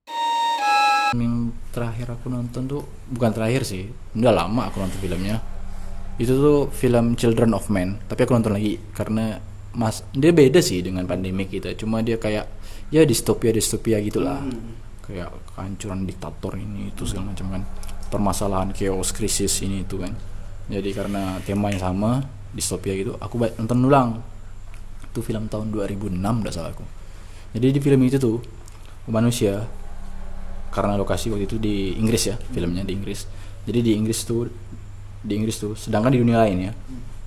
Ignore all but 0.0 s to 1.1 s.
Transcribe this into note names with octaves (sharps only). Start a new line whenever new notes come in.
A#5
G#5 E6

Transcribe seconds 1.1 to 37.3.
yang terakhir aku nonton tuh bukan terakhir sih udah lama aku nonton filmnya itu tuh film Children of Men tapi aku nonton lagi karena mas dia beda sih dengan pandemik gitu. Cuma dia kayak ya distopia distopia gitulah. Kayak kehancuran diktator ini itu segala macam kan. Permasalahan chaos krisis ini itu kan. Jadi karena temanya sama distopia gitu aku nonton ulang. Itu film tahun 2006 udah salah aku. Jadi di film itu tuh manusia karena lokasi waktu itu di Inggris ya filmnya di Inggris. Jadi di Inggris tuh di Inggris tuh sedangkan di dunia lain ya